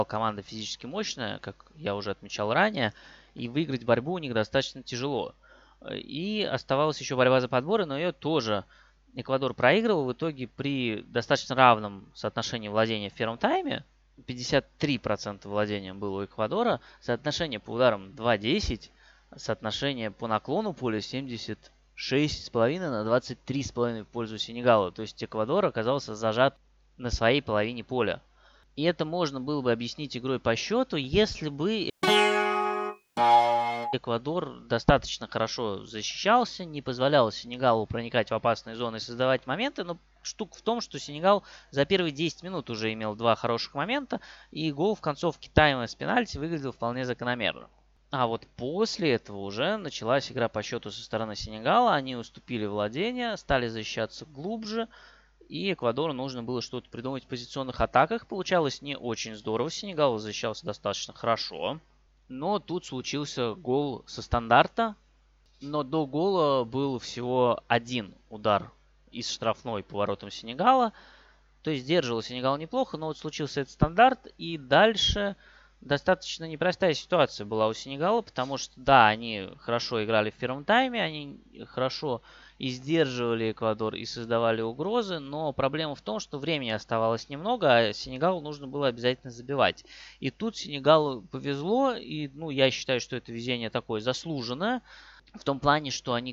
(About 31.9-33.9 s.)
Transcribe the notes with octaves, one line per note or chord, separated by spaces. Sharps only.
G#3 F#4
A#2